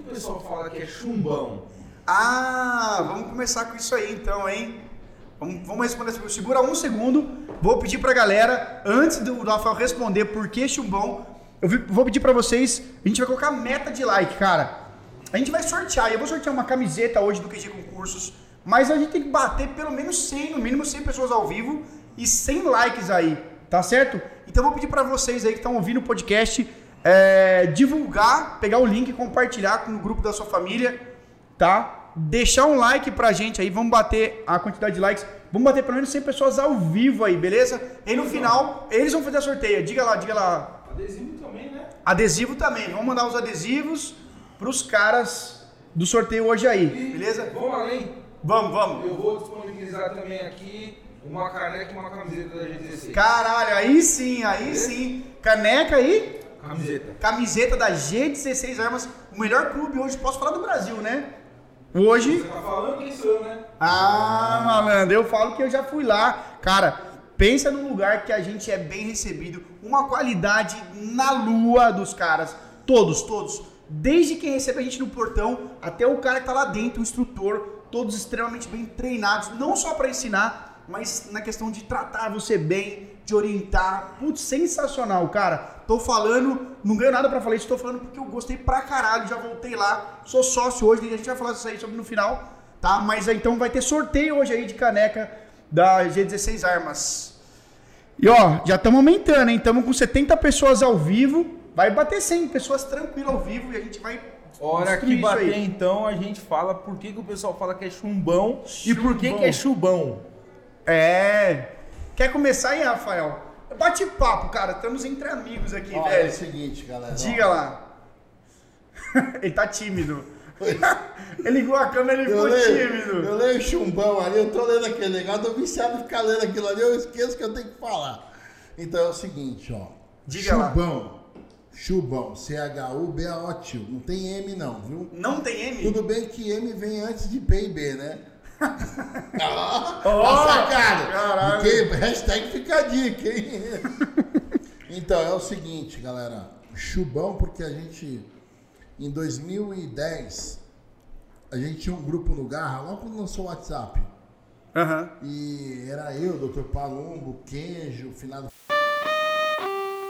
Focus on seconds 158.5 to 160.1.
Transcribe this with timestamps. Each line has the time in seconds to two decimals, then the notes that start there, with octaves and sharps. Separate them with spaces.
158.70 D5
159.04 D#5
159.61 G4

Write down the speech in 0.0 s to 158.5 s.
pessoal fala que é chumbão? Ah, vamos começar com isso aí então, hein? Vamos, vamos responder. Segura um segundo. Vou pedir pra galera, antes do, Rafael responder por que chumbão, eu vou pedir pra vocês, a gente vai colocar meta de like, cara. A gente vai sortear, eu vou sortear uma camiseta hoje do QG Concursos, mas a gente tem que bater pelo menos 100, no mínimo 100 pessoas ao vivo e 100 likes aí, tá certo? Então eu vou pedir para vocês aí que estão ouvindo o podcast, é, divulgar, pegar o link e compartilhar com o grupo da sua família, tá? Deixar um like pra gente aí, vamos bater a quantidade de likes. Vamos bater pelo menos 100 pessoas ao vivo aí, beleza? E no final, eles vão fazer a sorteio. Diga lá, diga lá. Adesivo também, né? Adesivo também. Vamos mandar os adesivos pros caras do sorteio hoje aí, e beleza? Vamos além. Vamos, vamos. Eu vou disponibilizar também aqui uma caneca e uma camiseta da G16. Caralho, aí sim, aí beleza? sim. Caneca aí? Camiseta. Camiseta da G16 Armas, o melhor clube hoje, posso falar do Brasil, né? Hoje. Você tá falando que sou, né? Ah, malandro, eu falo que eu já fui lá. Cara, pensa num lugar que a gente é bem recebido, uma qualidade na lua dos caras. Todos, todos. Desde quem recebe a gente no portão até o cara que tá lá dentro, o instrutor, todos extremamente bem treinados, não só para ensinar, mas na questão de tratar você bem, de orientar. Putz, sensacional, cara. Tô falando, não ganho nada para falar isso, tô falando porque eu gostei pra caralho, já voltei lá. Sou sócio hoje, a gente vai falar isso aí sobre no final, tá? Mas então vai ter sorteio hoje aí de caneca da G16 Armas. E ó, já estamos aumentando, hein? Estamos com 70 pessoas ao vivo. Vai bater 100 pessoas tranquilo ao vivo e a gente vai. Hora que bater, então, a gente fala por que, que o pessoal fala que é chumbão, chumbão. e por que, que é chubão. É. Quer começar aí, Rafael? Bate papo, cara. Estamos entre amigos aqui, ó, velho. É o seguinte, galera. Diga ó. lá. Ele tá tímido. ele ligou a câmera e ele ficou leio, tímido. Eu leio chumbão ali, eu tô lendo aquele negócio, tô viciado ficar lendo aquilo ali, eu esqueço que eu tenho que falar. Então é o seguinte, ó. Diga chubão. Lá. Chubão, C-H-U-B-A-O, tio. Não tem M não, viu? Não tem M? Tudo bem que M vem antes de P e B, né? Ah, oh, sacado. Caralho. Porque, hashtag fica a dica, hein? então, é o seguinte, galera. Chubão, porque a gente em 2010, a gente tinha um grupo no Garra, logo quando lançou o WhatsApp. Uhum. E era eu, Dr. Palumbo, Kenjo, Finado